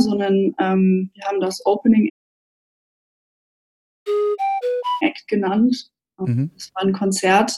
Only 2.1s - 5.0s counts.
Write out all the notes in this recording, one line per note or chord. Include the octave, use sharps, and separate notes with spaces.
G#4
G5
B4
B5